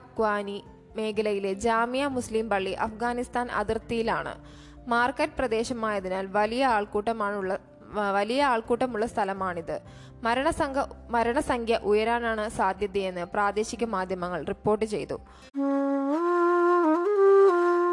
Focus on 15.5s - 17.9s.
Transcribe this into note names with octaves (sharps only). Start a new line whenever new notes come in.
C#4
F4
D#4
F4
G#4
G4
F4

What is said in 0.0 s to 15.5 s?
ക്വാനി മേഖലയിലെ ജാമിയ മുസ്ലിം പള്ളി അഫ്ഗാനിസ്ഥാൻ അതിർത്തിയിലാണ്. മാർക്കറ്റ് പ്രദേശമായതിനാൽ വലിയ ആൾക്കൂട്ടമാണുള്ള വലിയ ആൾക്കൂട്ടമുള്ള സ്ഥലമാണിത്. മരണസംഖ്യ മരണസംഖ്യ ഉയരാനാണ് സാധ്യതയെന്ന് പ്രാദേശിക മാധ്യമങ്ങൾ റിപ്പോർട്ട് ചെയ്തു.